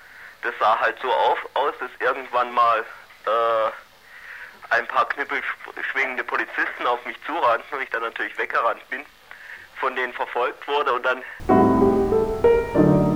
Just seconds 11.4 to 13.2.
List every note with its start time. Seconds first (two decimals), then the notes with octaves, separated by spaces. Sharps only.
11.49 A2 G3 C4 D#4 F#4
11.81 G4
12.12 A4
12.44 A#4
12.74 F#2 D3 F#3 A3 D#4 D5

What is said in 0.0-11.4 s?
Das sah halt so auf, aus, dass irgendwann mal äh, ein paar knüppelschwingende Polizisten auf mich zurannten und ich dann natürlich weggerannt bin, von denen verfolgt wurde und dann